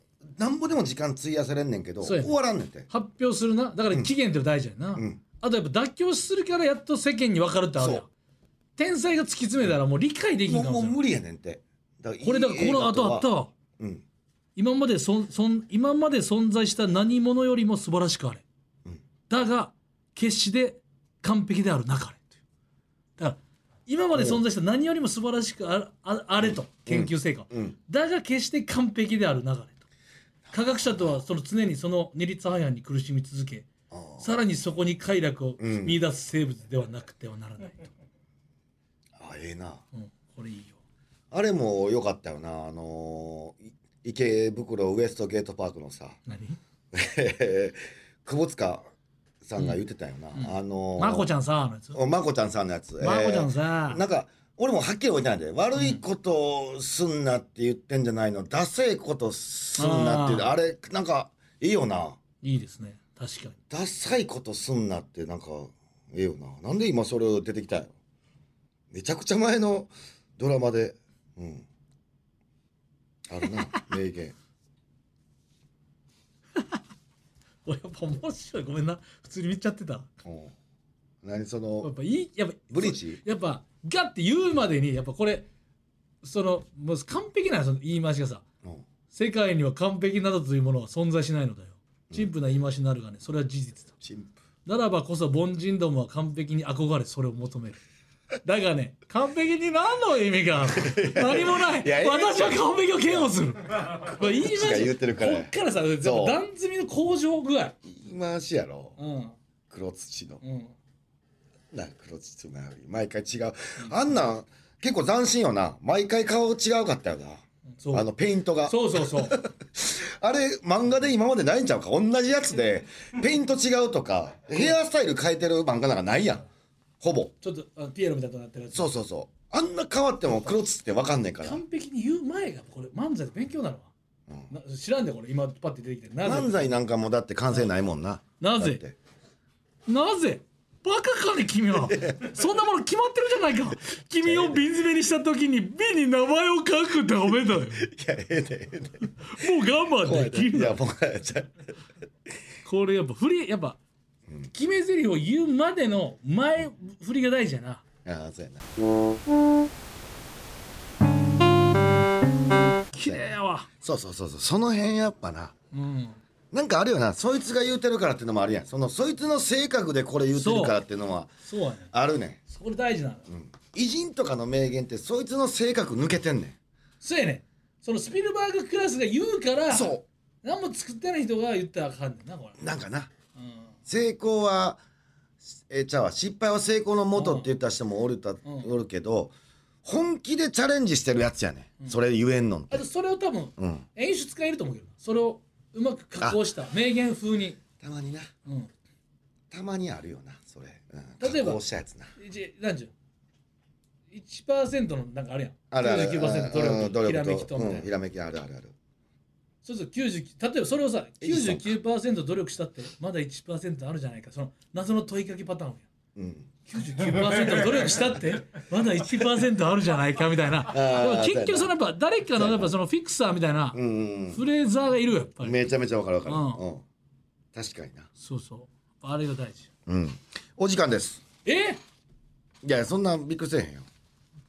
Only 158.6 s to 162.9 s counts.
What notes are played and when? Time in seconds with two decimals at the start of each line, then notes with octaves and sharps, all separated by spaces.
158.78 A2
159.28 D4
161.01 G#2 D3 C#4
161.40 F4
161.74 G3
162.22 C#3 C4
162.50 G3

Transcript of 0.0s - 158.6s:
なんぼでも時間費やされんねんけど、そうや終わらんねんて。発表するな。だから期限って大事やな、ん。あとやっぱ妥協するからやっと世間に分かるってあるや。ん天才が突き詰めたらもう理解できんかももう無理やねんて。これだからこの後あったわ。わうん。今までそんそん今まで存在した何者よりも素晴らしくあれ、だが決して完璧であるなかれ。というだから今まで存在した何よりも素晴らしくあああれと研究成果、うん。だが決して完璧であるなかれと。科学者とはその常にその二律背反に苦しみ続けさらにそこに快楽を見出す生物ではなくてはならないと、あ、ええな。うん。これいいよあれも良かったよな。あのーい池袋ウエストゲートパークのさ、何？久保塚さんが言ってたよな。あのーまこちゃんさあのやつ？おまこちゃんさんのやつ。まこちゃんさえーなんか、俺もはっきり覚えてないんで、悪いことすんなって言ってんじゃないの、ダセいことすんなってあれ、なんか、いいよな。いいですね確かにダサいことすんなって、なんか、ええよな。なんで今それを出てきたんやろ。めちゃくちゃ前のドラマで、うん。あるな、 名言。俺やっぱ面白いごめんな普通に見ちゃってたうん。何そやっの、ぱいいやっぱブリーチ？やっぱガッて言うまでにやっぱこれそのもう完璧なその言い回しがさうん。世界には完璧などというものは存在しないのだよ陳腐な言い回しになるがねそれは事実だチンプ。ならばこそ凡人どもは完璧に憧れそれを求めるだがね完璧に何の意味がある？何もない。いや私は完璧を嫌悪する。これ言い回がし言ってるから。こっからさ段積みの向上具合。言い回しやろ。うん。黒土の。うん。な黒土のより毎回違う、あんなん結構斬新よな。毎回顔違うかったよな。そう。あの、ペイントが。そうそうそう。あれ、漫画で今までないんちゃうか？同じやつで、ペイント違うとか、ヘアスタイル変えてる漫画なんかないやん。ほぼ。ちょっとあのピエロみたいになってるやつ。そうそうそう。あんな変わっても黒土ってわかんねえから。完璧に言う前がこれ漫才で勉強なのわ、な知らんでこれ今パッて出てきてなぜ？漫才なんかもだって完成ないもんな。なぜ？だって。なぜ？バカかね君は。そんなもの決まってるじゃないか。君を瓶詰めにした時に瓶に名前を書くダメだよ。もいや、ええで、ええで。う我慢できるいや、もう、じゃこれやっぱ振りやっぱ決め台詞を言うまでの前振りが大事やなああ、そうやな。